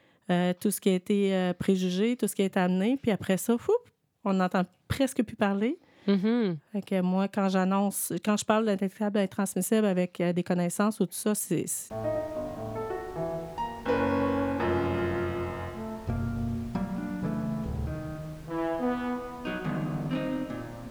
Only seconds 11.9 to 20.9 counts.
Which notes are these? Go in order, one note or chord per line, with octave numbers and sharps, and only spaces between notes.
A2
D#4
D#4
G1
A2
A4
F#4
E3
A#3 A#5
F#1 C#4 A#4 B4
F1 F#2 F4
A3
F#1 B2 A#3
F#3 G3 A#3
D4
C#3 E3 G#3 A3
D1 C2
D#3
E3
B3
F#3 D#4
E2 G2 D3 D#3
C4 D4 D#4
A#2